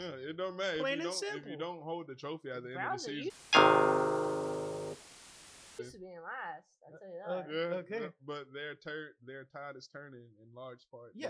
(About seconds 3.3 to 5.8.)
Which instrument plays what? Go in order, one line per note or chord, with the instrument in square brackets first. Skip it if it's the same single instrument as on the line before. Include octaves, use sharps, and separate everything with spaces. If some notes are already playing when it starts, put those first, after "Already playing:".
[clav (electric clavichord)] G#1 C3 D#3 F5 G#5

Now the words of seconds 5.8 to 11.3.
used to being last. I'll tell you Uh, that. yeah, Okay. yeah, but their tur- their tide is turning in large part Yeah.